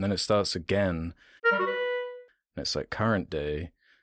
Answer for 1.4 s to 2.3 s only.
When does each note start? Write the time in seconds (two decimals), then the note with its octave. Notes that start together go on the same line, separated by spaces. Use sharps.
1.44 A#4
1.52 G3
1.59 F#4
1.66 B4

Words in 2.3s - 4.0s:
and it's like current day,